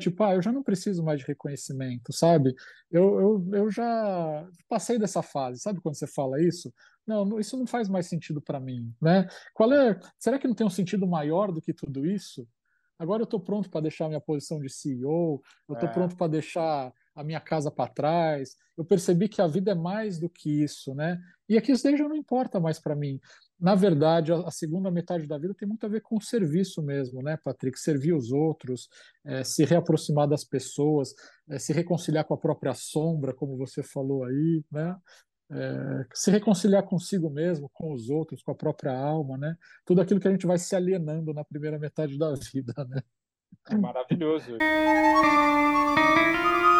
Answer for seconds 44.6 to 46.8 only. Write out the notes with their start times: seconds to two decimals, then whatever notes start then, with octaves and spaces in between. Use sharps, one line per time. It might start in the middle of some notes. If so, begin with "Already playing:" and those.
Already playing: D#4
44.85 A5
44.94 G#5
45.02 A5
45.14 C#6
45.23 D4 D6
45.60 D6
45.73 C#6
45.86 D6
45.97 D#4
46.16 E4
46.34 F4
46.44 D#6
46.53 D6
46.63 D#6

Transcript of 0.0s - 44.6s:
Tipo, ah, eu já não preciso mais de reconhecimento, sabe? Eu, eu, eu já passei dessa fase, sabe quando você fala isso? Não, isso não faz mais sentido para mim, né? Qual é? Será que não tem um sentido maior do que tudo isso? Agora eu estou pronto para deixar minha posição de CEO, eu estou é. pronto para deixar a minha casa para trás. Eu percebi que a vida é mais do que isso, né? E aqui isso já não importa mais para mim. Na verdade, a, segunda metade da vida tem muito a ver com o serviço mesmo, né, Patrick? Servir os outros, é, se reaproximar das pessoas, é, se reconciliar com a própria sombra, como você falou aí, né? É, se reconciliar consigo mesmo, com os outros, com a própria alma, né? Tudo aquilo que a gente vai se alienando na primeira metade da vida, né? É maravilhoso,